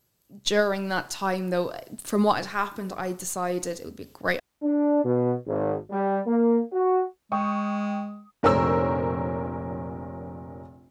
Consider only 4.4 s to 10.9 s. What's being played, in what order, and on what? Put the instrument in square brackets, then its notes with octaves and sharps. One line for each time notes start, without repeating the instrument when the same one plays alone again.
[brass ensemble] D4
B2
G#1
G3
A#3
F#4
[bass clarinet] G#3 [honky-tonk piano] G5 C#6 D#6
[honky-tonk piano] F1 A#1 A#4 C5 C#5 E6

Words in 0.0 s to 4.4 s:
during that time, though, from what had happened, I decided it would be a great